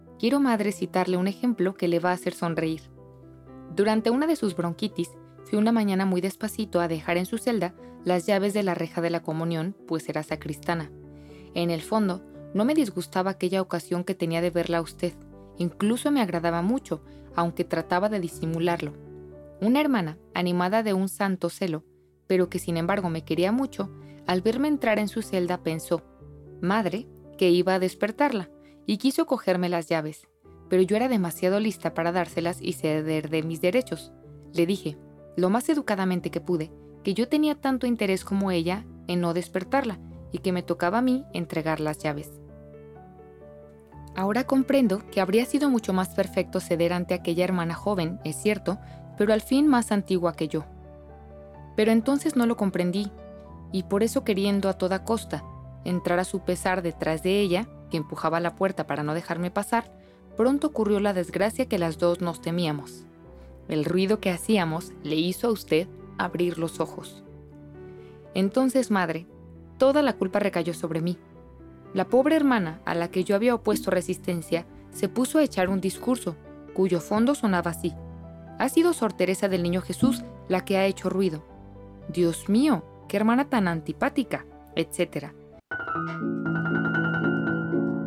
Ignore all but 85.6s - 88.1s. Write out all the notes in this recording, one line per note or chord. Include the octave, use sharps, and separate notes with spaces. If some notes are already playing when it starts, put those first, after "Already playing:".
F#6
F6
E6
E3 D#6
A3 C#4 F4
E3 F6
F#6
F6
A3 C#4 F4 F#6
F6
E3 F#6
F6
F#6
A3 C#4 F4 F6
E3 F#6
A3 C#4 F4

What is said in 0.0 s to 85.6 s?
Quiero, madre, citarle un ejemplo que le va a hacer sonreír. Durante una de sus bronquitis, fui una mañana muy despacito a dejar en su celda las llaves de la reja de la comunión, pues era sacristana. En el fondo, no me disgustaba aquella ocasión que tenía de verla a usted, incluso me agradaba mucho, aunque trataba de disimularlo. Una hermana, animada de un santo celo, pero que sin embargo me quería mucho, al verme entrar en su celda pensó, madre, que iba a despertarla, y quiso cogerme las llaves, pero yo era demasiado lista para dárselas y ceder de mis derechos. Le dije, lo más educadamente que pude, que yo tenía tanto interés como ella en no despertarla, y que me tocaba a mí entregar las llaves. Ahora comprendo que habría sido mucho más perfecto ceder ante aquella hermana joven, es cierto, pero al fin más antigua que yo. Pero entonces no lo comprendí, y por eso queriendo a toda costa entrar a su pesar detrás de ella, que empujaba la puerta para no dejarme pasar, pronto ocurrió la desgracia que las dos nos temíamos. El ruido que hacíamos le hizo a usted abrir los ojos. Entonces, madre, toda la culpa recayó sobre mí. La pobre hermana, a la que yo había opuesto resistencia, se puso a echar un discurso, cuyo fondo sonaba así. Ha sido Sor Teresa del Niño Jesús la que ha hecho ruido. Dios mío, qué hermana tan antipática, etc.